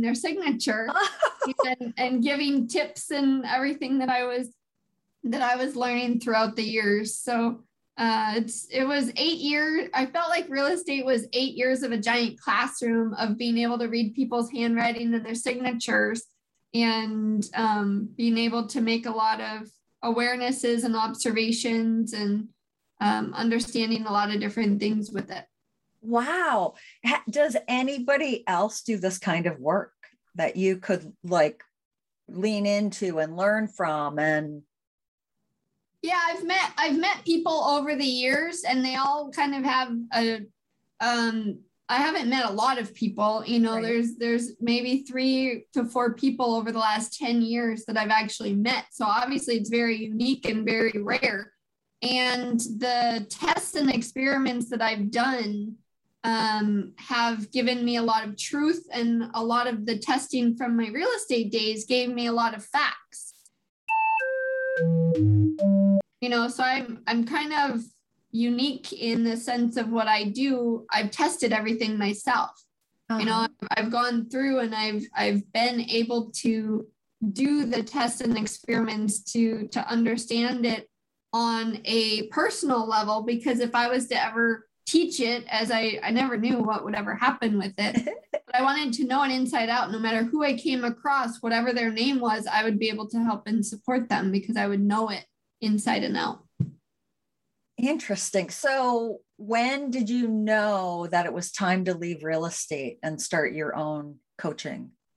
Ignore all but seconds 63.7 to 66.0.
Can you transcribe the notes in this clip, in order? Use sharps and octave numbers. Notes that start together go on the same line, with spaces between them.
A5
C5
E3
G#2
G3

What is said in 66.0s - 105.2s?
You know, so I'm I'm kind of unique in the sense of what I do. I've tested everything myself. Uh-huh. You know, uh-huh. I've gone through and I've I've been able to do the tests and experiments to to understand it on a personal level because if I was to ever teach it as I, I never knew what would ever happen with it. but I wanted to know it inside out. No matter who I came across, whatever their name was, I would be able to help and support them because I would know it inside and out. Interesting. So, when did you know that it was time to leave real estate and start your own coaching